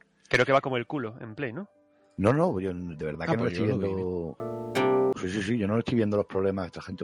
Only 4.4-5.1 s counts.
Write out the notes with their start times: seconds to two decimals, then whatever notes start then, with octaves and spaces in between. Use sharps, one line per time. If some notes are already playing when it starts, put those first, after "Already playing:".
Already playing: A#2 A3 D4 A4
4.75 C3 G3 A#3 D4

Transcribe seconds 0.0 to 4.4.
Creo que va como el culo en Play, ¿no? No, no, yo de verdad Ah, que no pues estoy lo viendo.